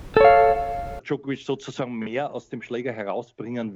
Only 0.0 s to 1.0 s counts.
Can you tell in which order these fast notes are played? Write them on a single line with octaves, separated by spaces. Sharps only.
A4 C#5 F5